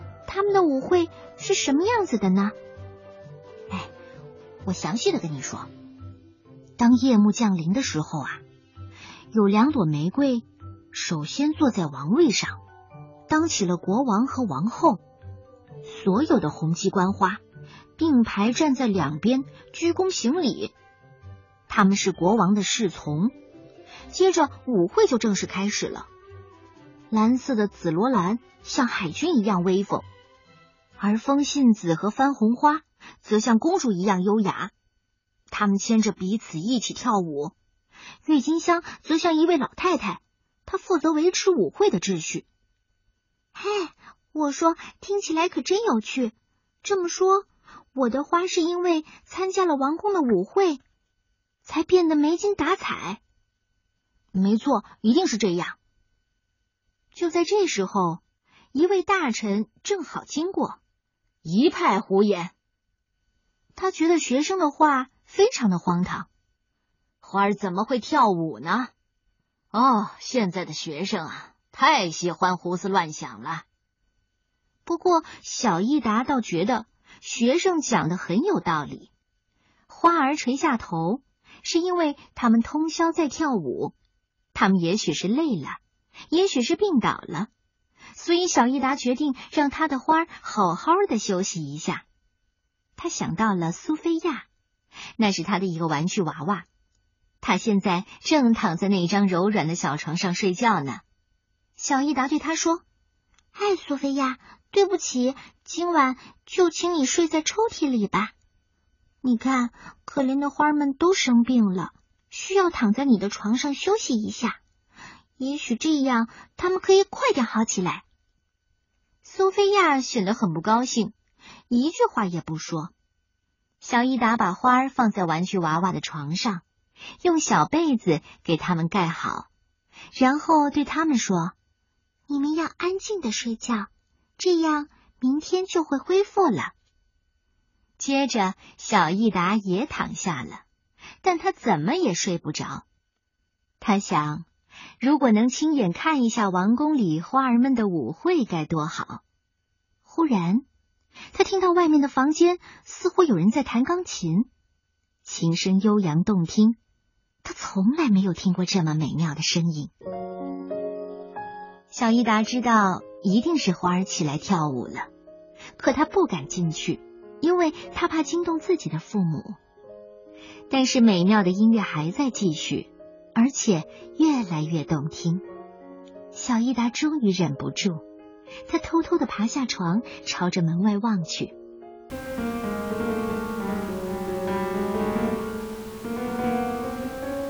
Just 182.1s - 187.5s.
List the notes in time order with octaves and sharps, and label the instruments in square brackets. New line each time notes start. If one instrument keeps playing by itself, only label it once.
[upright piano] C4
A#3
G#3
A3
A#3
A3
A3
G3
G#3
F#3
G3
F#3
G3
G#3
A3
G#3
A#3
A3
A#3
B3
A#3
B3
A#3
C4
C4
C#4